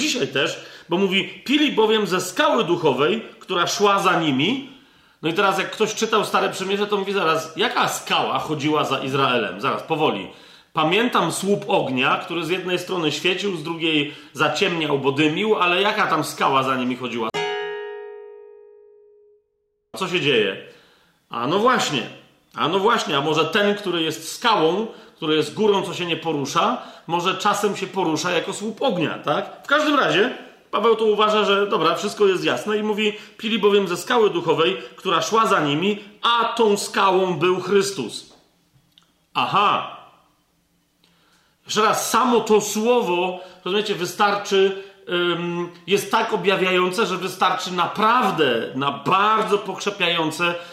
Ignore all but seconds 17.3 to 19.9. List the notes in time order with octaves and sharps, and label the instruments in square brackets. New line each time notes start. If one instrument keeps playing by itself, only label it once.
[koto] G#4 A#4 F#5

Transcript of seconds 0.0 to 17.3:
dzisiaj też, bo mówi: Pili bowiem ze skały duchowej, która szła za nimi. No i teraz, jak ktoś czytał Stare Przymierze, to mówi zaraz, jaka skała chodziła za Izraelem? Zaraz, powoli. Pamiętam słup ognia, który z jednej strony świecił, z drugiej zaciemniał, bo dymił, ale jaka tam skała za nimi chodziła?